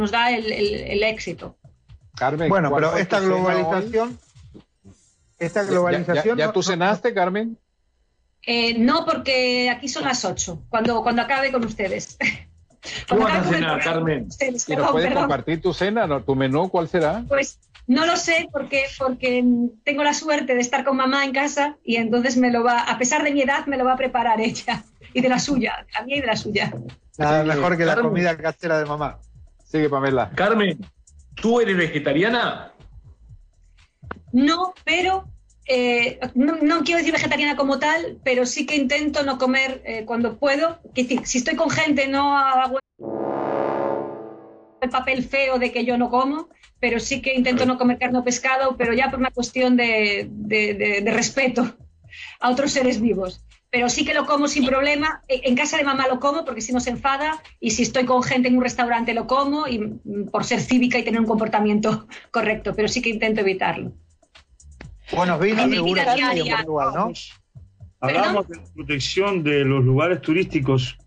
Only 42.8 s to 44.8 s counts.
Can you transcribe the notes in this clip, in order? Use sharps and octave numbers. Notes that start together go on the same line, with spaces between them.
C#2 A2 D3